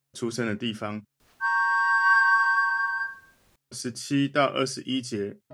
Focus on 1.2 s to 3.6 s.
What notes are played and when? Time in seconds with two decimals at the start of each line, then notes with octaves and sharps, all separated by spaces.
1.41 A#5 C#6 G6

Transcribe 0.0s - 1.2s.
出生的地方。